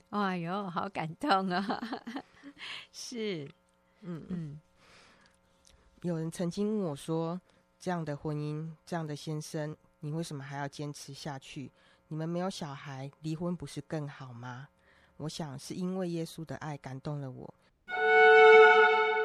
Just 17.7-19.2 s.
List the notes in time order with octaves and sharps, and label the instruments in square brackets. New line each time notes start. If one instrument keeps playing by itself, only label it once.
[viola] A4 F#5